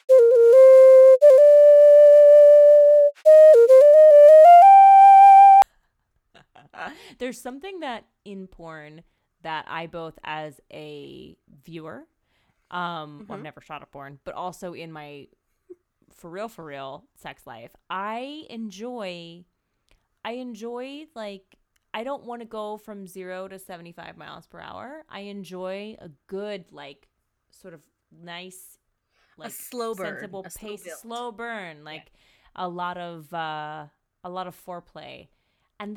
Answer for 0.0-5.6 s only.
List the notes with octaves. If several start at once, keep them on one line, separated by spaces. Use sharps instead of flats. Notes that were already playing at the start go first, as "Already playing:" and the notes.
C5
A#4
C5
A#4
C5
D5
C5
D5
D#5
A#4
C5
D5
D#5
D5
D#5
F5
G5